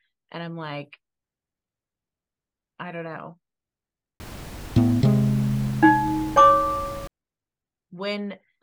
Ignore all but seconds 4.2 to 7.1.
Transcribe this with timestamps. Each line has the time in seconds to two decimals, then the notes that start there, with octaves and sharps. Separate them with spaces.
4.76 A2 B3
5.03 C3 G#3
5.83 D#4
6.36 C#5 A5 D6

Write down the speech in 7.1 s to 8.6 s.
When